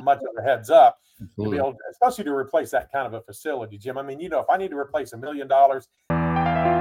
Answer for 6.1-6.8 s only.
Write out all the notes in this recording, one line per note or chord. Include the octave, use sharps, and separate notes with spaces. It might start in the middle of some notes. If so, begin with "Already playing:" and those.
Already playing: E2 E3 D5 D6
G5
F5
E5
F4 F5